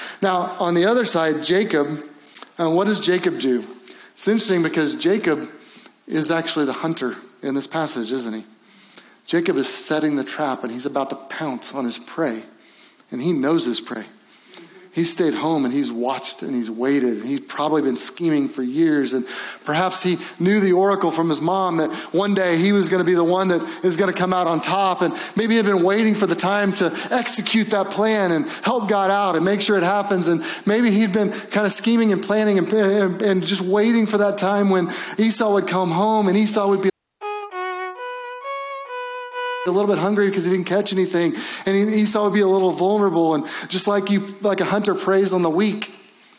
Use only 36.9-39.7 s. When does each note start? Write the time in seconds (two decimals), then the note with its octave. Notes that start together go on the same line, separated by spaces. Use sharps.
37.22 G#4
37.52 F#4
37.97 B4
38.42 C#5
38.87 B4
39.33 B4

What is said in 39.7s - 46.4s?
a little bit hungry because he didn't catch anything. And Esau would be a little vulnerable. And just like you, like a hunter preys on the weak,